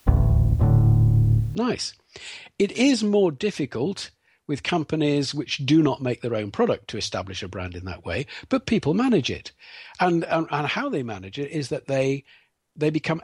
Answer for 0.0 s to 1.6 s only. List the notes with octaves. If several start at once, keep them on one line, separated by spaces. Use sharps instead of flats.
D#1 A1 D2
D#1 A2 D3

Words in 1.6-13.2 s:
nice. It is more difficult with companies which do not make their own product to establish a brand in that way, but people manage it. And, and, and how they manage it is that they, they become